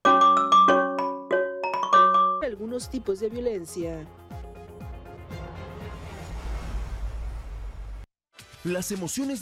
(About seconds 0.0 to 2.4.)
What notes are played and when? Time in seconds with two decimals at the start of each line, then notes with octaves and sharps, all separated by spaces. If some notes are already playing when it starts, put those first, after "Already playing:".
0.05 C#4 F#4 C#5 D6
0.21 D6
0.37 E6
0.52 D6
0.68 C#4 F#4 C#5 C#6
0.99 B5
1.31 F#4 C#5
1.64 A#5
1.74 B5
1.83 C#6
1.93 F#4 C#5 D6
2.14 D6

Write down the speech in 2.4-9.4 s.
algunos tipos de violencia. Las emociones